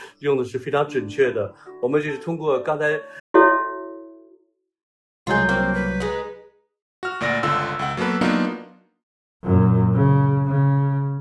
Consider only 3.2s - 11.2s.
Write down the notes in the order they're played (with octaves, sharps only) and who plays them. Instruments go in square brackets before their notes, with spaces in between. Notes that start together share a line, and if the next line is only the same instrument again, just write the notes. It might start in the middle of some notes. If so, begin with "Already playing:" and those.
[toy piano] E4 F#4 A4 C#5 E5
[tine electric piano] C2 F#3 G6 [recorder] G#3 [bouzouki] F4 G#4
[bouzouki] A#3 [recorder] C4
[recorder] B4
[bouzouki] G#3 D#4
[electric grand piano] F#4 F6
D2 A#2 D5 F6 A#6
G1 C#2 D3 F4 E6
C#2 F#5
F#3 A#3 B3 A4 B4
F#3 A#3 B3 D4 D#4 F4
[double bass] F#2 A#2
C#3
C#3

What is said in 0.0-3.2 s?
用的是非常准确的。我们就是通过刚才